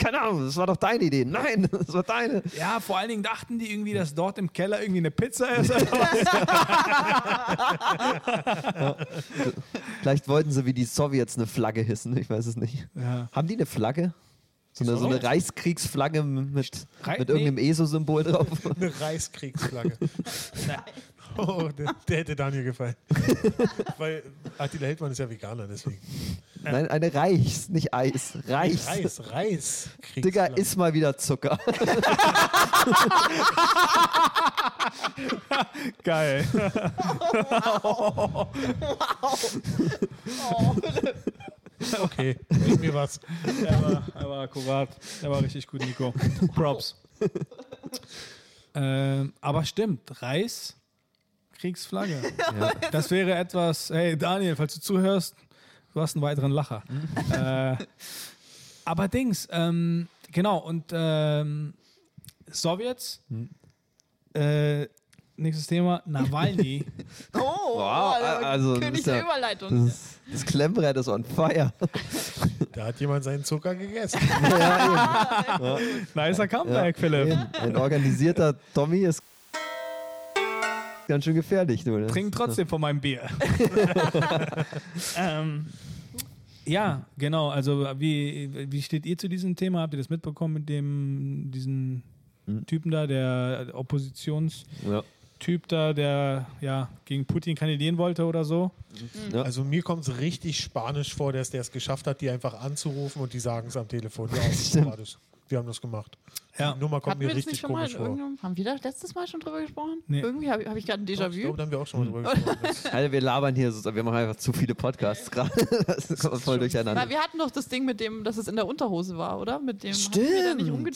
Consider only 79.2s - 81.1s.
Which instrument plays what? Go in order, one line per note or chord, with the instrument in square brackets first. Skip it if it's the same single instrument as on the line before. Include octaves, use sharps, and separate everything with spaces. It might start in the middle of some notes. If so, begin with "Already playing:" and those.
[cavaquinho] D#4 C5 E5
[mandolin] A3 [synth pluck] G4
[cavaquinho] D#5 [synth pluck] F5 F#6 E7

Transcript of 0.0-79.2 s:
Keine Ahnung, das war doch deine Idee. Nein, das war deine. Ja, vor allen Dingen dachten die irgendwie, dass dort im Keller irgendwie eine Pizza ist. Vielleicht wollten sie wie die Sowjets eine Flagge hissen, ich weiß es nicht. Ja. Haben die eine Flagge? So eine, so eine Reichskriegsflagge mit, Rei- mit irgendeinem ESO-Symbol drauf. Eine Reichskriegsflagge. oh, der, der hätte Daniel gefallen. Weil Attila Hildmann ist ja Veganer, deswegen. Nein, eine Reichs, nicht Eis. Reichs. Reis, Reis. Digga, iss mal wieder Zucker. Geil. Okay, bring mir was. Er war, er war akkurat. Er war richtig gut, Nico. Props. ähm, aber stimmt, Reis, Kriegsflagge. Das wäre etwas, hey Daniel, falls du zuhörst, du hast einen weiteren Lacher. äh, aber Dings, ähm, genau, und ähm, Sowjets, äh, nächstes Thema, Nawalny. Oh, Wow, also, also, das König ist ja- der Überleitung. Das, das Klemmbrett ist on fire. Da hat jemand seinen Zucker gegessen. ja, Nicer Comeback, Philipp. eben. Ein organisierter Tommy ist